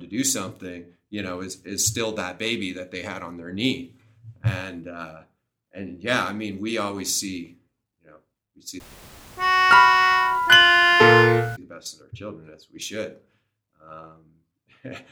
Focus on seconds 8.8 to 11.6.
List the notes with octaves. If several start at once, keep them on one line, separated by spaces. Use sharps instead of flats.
F#4
B5 F6
F4 F#6 F#7
A#2 A4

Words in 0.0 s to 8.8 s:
to do something, you know, is is still that baby that they had on their knee, and uh, and yeah, I mean, we always see, you know, we see